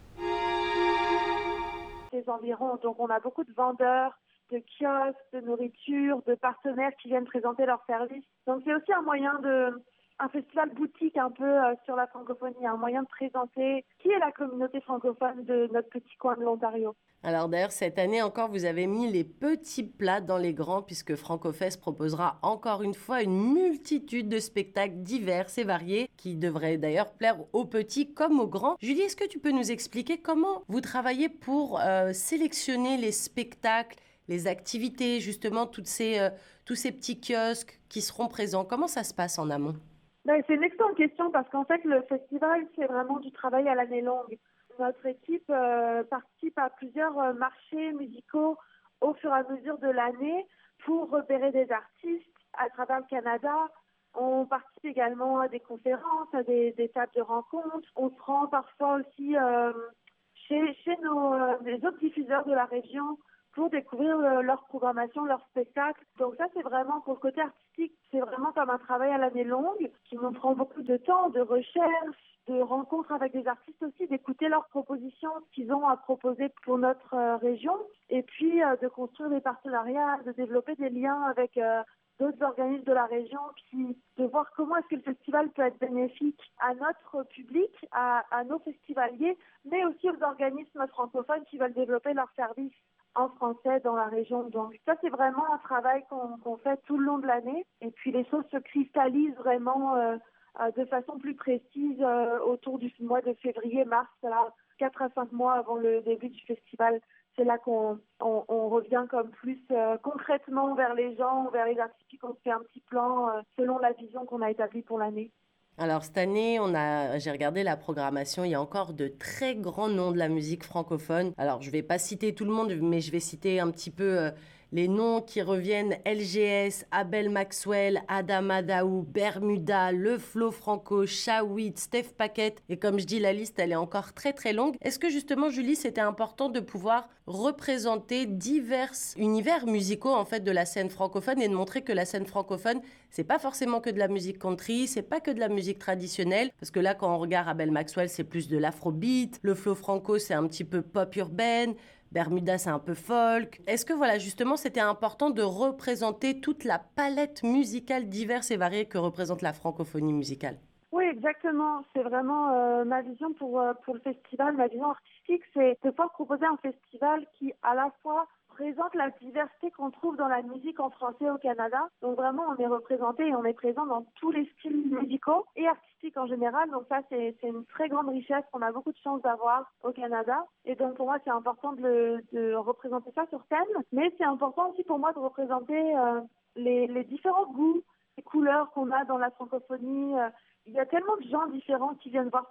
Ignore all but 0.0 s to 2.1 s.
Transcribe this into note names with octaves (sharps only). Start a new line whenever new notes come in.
F4 G#4 A#5 D6